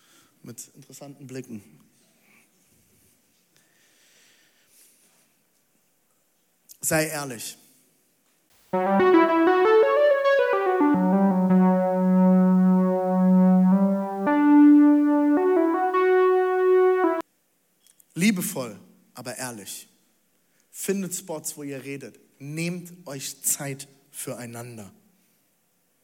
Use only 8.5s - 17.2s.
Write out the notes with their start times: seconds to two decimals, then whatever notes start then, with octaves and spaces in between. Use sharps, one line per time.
8.73 F#3
8.86 G3
9.00 F#4
9.14 E4
9.28 E4
9.47 F#4
9.65 A4
9.83 C#5
9.97 D5
10.11 C#5
10.24 C#5
10.39 B4
10.53 G4
10.66 F#4
10.80 D4
10.94 F#3
11.13 G3
11.31 F#3
11.50 F#3
13.72 G3
14.27 D4
15.37 F#4
15.56 E4
15.74 F#4
15.94 F#4
17.04 E4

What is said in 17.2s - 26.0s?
Liebevoll, aber ehrlich. Findet Spots, wo ihr redet. Nehmt euch Zeit füreinander.